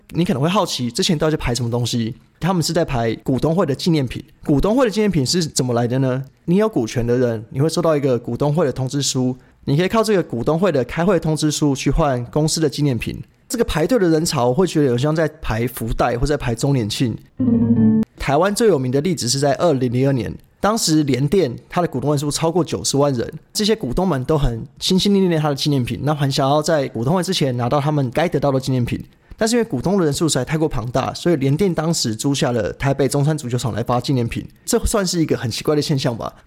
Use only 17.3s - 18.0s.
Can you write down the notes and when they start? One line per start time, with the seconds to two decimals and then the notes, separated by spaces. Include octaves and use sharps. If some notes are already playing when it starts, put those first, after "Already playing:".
17.39 A2 C4
17.47 A#3
17.54 A3
17.58 A2 A#3
17.76 D3 A3